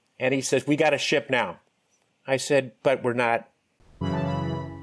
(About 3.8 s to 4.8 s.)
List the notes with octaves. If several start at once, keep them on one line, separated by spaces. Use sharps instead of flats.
F#2 C#3 E3 B5
A5
B5